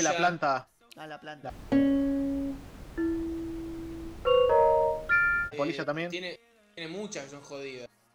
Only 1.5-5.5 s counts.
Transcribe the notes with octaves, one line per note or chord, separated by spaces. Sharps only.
C#4
E4
B4 C5 C#6 F7
A#4 C#5 D#5 A#5
F6 A6 D7